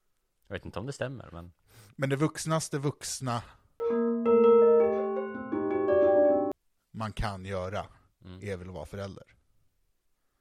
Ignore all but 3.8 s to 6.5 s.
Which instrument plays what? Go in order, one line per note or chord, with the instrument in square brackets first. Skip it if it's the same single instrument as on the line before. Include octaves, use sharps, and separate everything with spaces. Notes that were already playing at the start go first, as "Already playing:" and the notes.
Already playing: [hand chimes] A#4
A#3
A#3
[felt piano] A3 [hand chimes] A#4
[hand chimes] A#4
D#5
G4
C5
C5
[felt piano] C4 [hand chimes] C5
[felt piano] D#4 [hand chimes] G4
[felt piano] F#4 [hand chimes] G4
[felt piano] F#4 [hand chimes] D5
[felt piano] D#4 [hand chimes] G5
[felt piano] D4
[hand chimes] G4
[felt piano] C4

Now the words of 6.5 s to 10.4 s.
man kan göra Mm. är väl att vara förälder.